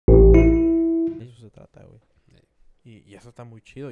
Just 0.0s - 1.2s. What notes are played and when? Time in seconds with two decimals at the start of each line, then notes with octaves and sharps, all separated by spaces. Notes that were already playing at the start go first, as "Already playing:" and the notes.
0.08 A1
0.34 E4